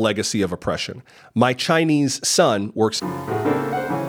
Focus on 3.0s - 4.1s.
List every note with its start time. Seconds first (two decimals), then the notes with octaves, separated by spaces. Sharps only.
3.01 F#2 C#3 F3
3.28 A2 A3 F#4 G#4
3.45 C#3 A3 A#3 C4 D4 A4
3.73 C5 F#5
3.89 C#3 E3 C#4